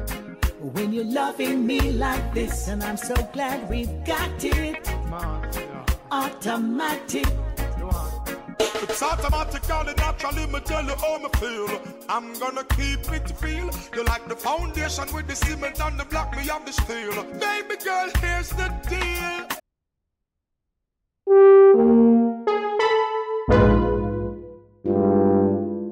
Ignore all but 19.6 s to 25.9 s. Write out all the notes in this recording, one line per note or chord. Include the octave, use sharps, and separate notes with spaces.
G4
A#3
G#4
A4 B5
A#1 G#2 G#3 F4 B4
G2 G#3 E4 F4